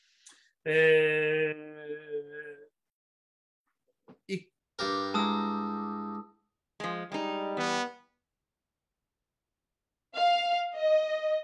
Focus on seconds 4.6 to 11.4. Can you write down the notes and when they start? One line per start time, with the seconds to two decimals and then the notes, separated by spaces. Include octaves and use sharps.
4.79 G2 G4 A#4
5.14 G#3 E4 A5 A#5 D#6 E6
6.80 F3 G#3
7.12 G3 G#3 D#4
7.57 E3 B3
10.16 F5
10.75 D#5